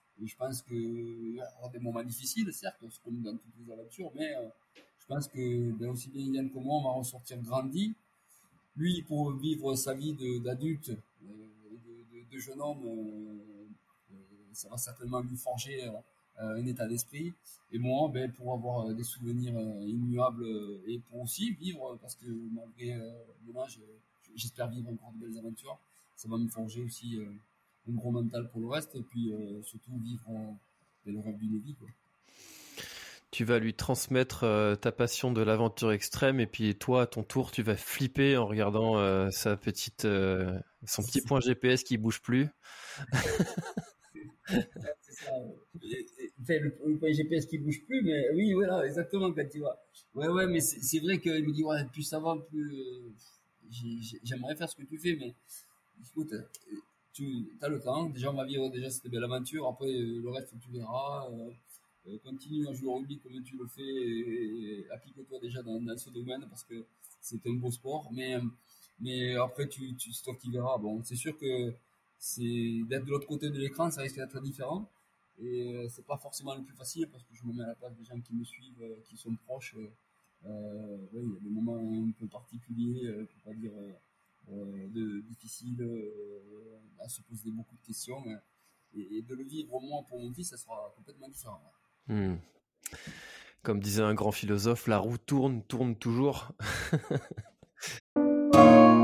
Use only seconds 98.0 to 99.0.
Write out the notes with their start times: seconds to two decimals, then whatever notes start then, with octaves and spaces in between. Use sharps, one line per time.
98.16 B3 D4
98.53 A#2 D#4 F4 C#5 F5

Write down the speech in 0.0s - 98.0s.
je pense que y aura des moments difficiles, certes, comme dans toutes les aventures, mais euh, je pense que ben, aussi bien Yann que moi, on va ressortir grandi. Lui, pour vivre sa vie d'adulte, de, jeune homme, euh, euh, ça va certainement lui forger euh, un état d'esprit. Et moi, ben, pour avoir des souvenirs immuables et pour aussi vivre, parce que malgré demain, j'espère vivre encore de belles aventures, ça va me forger aussi un gros mental pour le reste et puis surtout vivre ben, le rêve d'une vie. Quoi tu vas lui transmettre euh, ta passion de l'aventure extrême et puis toi à ton tour tu vas flipper en regardant euh, sa petite euh, son petit point GPS qui bouge plus. c'est ça. le, point GPS qui bouge plus, mais oui, voilà, exactement quand tu vois. Ouais, ouais, mais c'est vrai qu'il me dit ouais, plus ça va, plus j'aimerais faire ce que tu fais, mais écoute, tu as le temps. Déjà, on va vivre déjà cette belle aventure. Après, le reste, tu verras. Euh, continue à jouer au rugby comme tu le fais et, applique-toi déjà dans, dans, ce domaine parce que c'est un beau sport. Mais, mais après, tu, tu, c'est toi qui verras. Bon, c'est sûr que c'est d'être de l'autre côté de l'écran, ça risque d'être différent. Et euh, c'est pas forcément le plus facile parce que je me mets à la place des gens qui me suivent, euh, qui sont proches. Euh, ouais, il y a des moments un peu particuliers, euh, pour pas dire euh, de, difficiles, à se poser beaucoup de questions. Et, et, de le vivre moins pour mon fils, ça sera complètement différent. Hmm. Comme disait un grand philosophe, la roue tourne, tourne toujours.